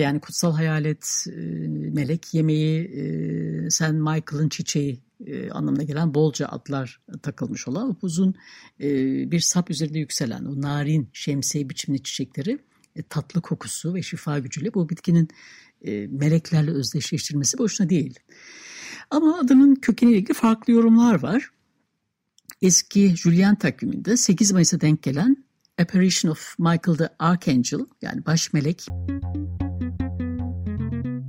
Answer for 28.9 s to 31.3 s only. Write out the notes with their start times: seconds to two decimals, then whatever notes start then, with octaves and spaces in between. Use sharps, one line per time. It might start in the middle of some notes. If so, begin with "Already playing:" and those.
Already playing: F2
29.08 C#4
29.22 F2
29.35 D4
29.60 F2 C#4
29.81 B3
30.00 F2 C4
30.20 B3
30.39 F2
30.66 G#3
30.78 C3 A3
30.92 A#3
31.04 B3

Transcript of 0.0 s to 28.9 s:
yani kutsal hayalet, e, melek yemeği, e, Saint Michael'ın çiçeği e, anlamına gelen bolca adlar takılmış olan uzun e, bir sap üzerinde yükselen o narin şemsiye biçimli çiçekleri e, tatlı kokusu ve şifa gücüyle bu bitkinin e, meleklerle özdeşleştirmesi boşuna değil. Ama adının kökeniyle ilgili farklı yorumlar var. Eski Julian takviminde 8 Mayıs'a denk gelen Apparition of Michael the Archangel yani baş melek